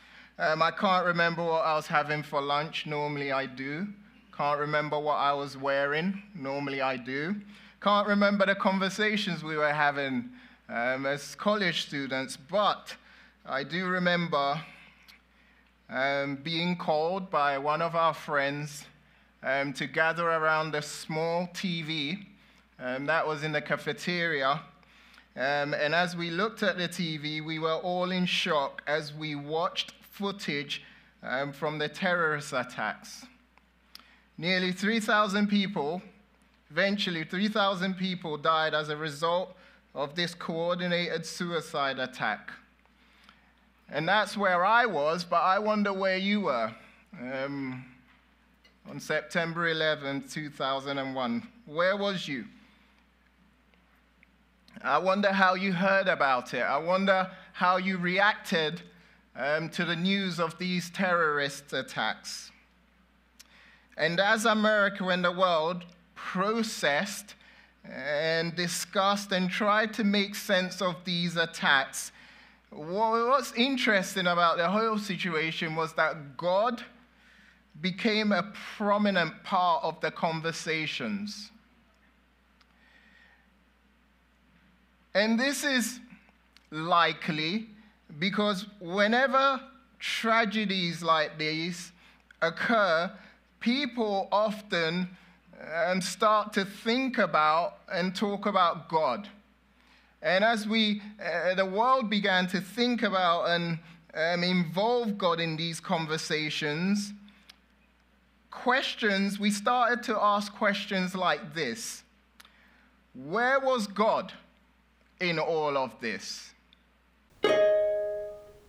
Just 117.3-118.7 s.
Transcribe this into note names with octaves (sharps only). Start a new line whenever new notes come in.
G#4 C#5 D#5